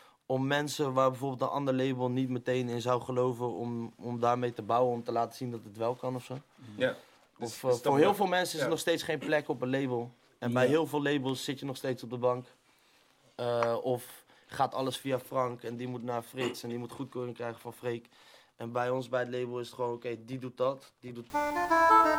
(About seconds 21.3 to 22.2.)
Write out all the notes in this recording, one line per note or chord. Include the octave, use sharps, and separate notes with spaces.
D4
F4
E4
A4
D#4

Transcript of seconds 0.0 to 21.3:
om mensen waar bijvoorbeeld een ander label niet meteen in zou geloven, om, om daarmee te bouwen, om te laten zien dat het wel kan of zo. Ja. Of, Dus- voor heel veel mensen is ja. er nog steeds geen plek op een label. En bij Ja. heel veel labels zit je nog steeds op de bank. Eh, of gaat alles via Frank en die moet naar Frits en die moet goedkeuring krijgen van Freek. En bij ons bij het label is het gewoon, oké, die doet dat, die doet